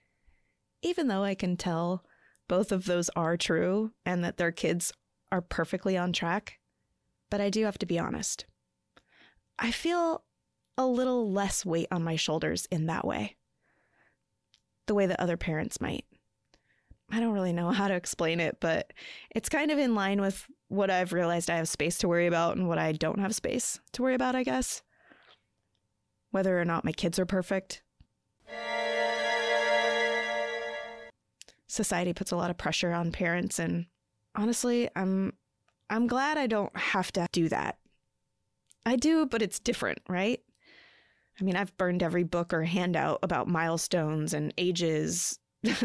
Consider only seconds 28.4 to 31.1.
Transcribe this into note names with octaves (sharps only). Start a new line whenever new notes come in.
A3 A#4 D5 F5 G#6 B6